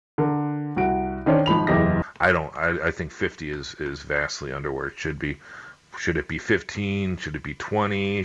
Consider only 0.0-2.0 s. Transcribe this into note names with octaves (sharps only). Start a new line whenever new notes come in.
D3 A#4
C2 F#4 D7
D#3 C#4 D4 C5 C#5
G#1 F3 B5 F7
F#1 E2 G4 D#5 A#6